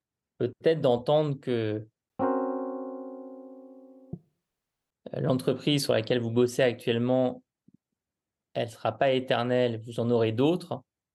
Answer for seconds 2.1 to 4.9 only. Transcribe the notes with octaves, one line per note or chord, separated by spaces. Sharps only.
C4 C#4 F#4 A#4 C5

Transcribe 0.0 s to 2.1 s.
Peut-être d'entendre que